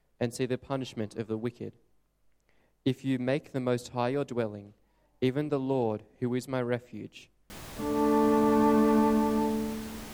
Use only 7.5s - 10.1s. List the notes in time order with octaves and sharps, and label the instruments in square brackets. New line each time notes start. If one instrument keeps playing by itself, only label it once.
[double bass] A3 D4